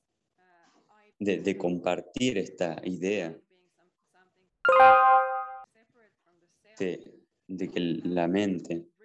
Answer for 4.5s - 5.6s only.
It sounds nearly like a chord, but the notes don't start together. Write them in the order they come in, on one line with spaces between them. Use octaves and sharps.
F6 C5 D#6 C6 G5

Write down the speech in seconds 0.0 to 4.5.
de, de compartir esta idea